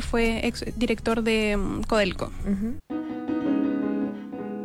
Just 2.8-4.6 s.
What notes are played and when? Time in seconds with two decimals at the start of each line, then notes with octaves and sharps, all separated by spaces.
2.90 B3 D#4
3.09 B3
3.28 B3 D#4
3.41 D#4
3.45 G#3 C#4
3.64 B3
3.82 G#3
4.01 B3
4.32 B3
4.38 G#3